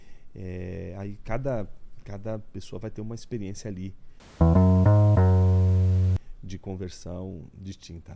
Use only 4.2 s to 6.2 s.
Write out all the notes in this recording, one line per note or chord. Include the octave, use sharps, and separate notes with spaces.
E2
F#2
G#2
F#2